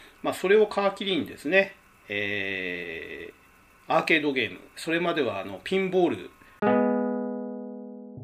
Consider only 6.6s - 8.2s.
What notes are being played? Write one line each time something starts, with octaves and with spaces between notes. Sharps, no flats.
G#3 B3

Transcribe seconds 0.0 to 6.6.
まあ、それを皮切りにですね、えアーケードゲームそれまではあのピンボール、